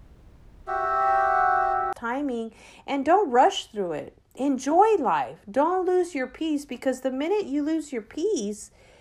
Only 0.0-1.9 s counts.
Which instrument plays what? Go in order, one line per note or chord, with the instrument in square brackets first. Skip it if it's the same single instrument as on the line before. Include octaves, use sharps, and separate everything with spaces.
[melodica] F#4 G4 E5